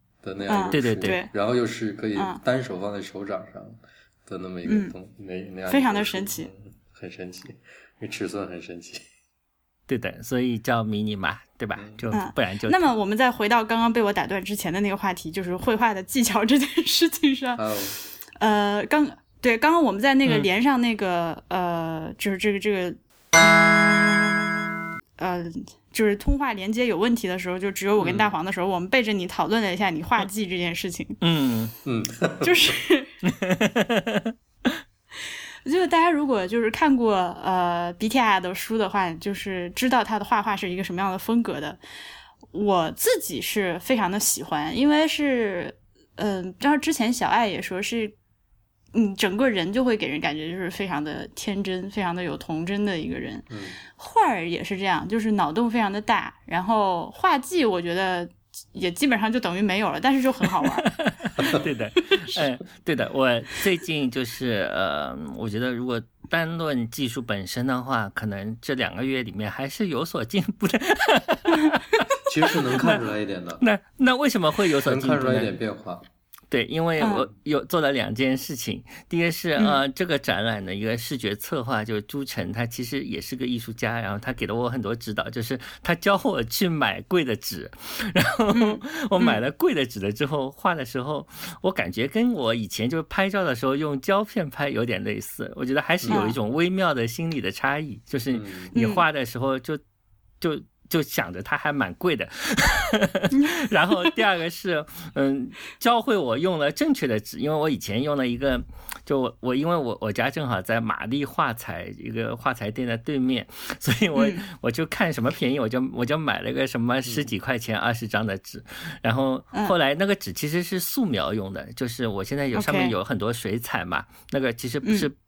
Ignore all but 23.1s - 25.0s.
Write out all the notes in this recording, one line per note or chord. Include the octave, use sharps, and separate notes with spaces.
E3 G#3 E6 F#6 G#6 C7